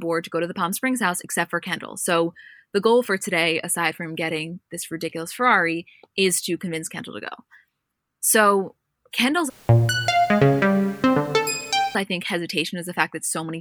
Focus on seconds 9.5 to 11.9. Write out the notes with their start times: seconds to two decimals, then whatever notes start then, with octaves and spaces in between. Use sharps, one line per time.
9.69 A#2
9.89 F#6
10.08 F5
10.30 G#3
10.42 C#3
10.62 G3
11.04 C4
11.16 D3
11.35 A4
11.47 D#7
11.73 G5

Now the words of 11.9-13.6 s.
I think, hesitation is the fact that so many